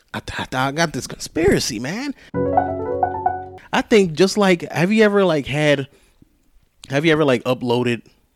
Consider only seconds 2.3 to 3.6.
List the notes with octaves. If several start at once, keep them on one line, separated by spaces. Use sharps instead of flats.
F#2 C#3 F#3 B4
C#5
E5
F#5
E5
A4
B4
C#5
F#5
A5
F#5